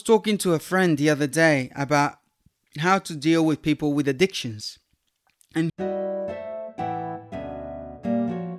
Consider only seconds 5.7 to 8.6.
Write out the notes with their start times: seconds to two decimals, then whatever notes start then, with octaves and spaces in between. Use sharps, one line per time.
5.78 G3 E4 F#4 A#4 D#5
6.28 A3 C5 E5
6.78 A2 E3 E4 F#5 G5
7.32 D2 B2 C#4 E5
8.03 A#2 G3 A#3
8.28 F3 F#4 C#5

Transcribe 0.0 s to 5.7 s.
talking to a friend the other day about how to deal with people with addictions. And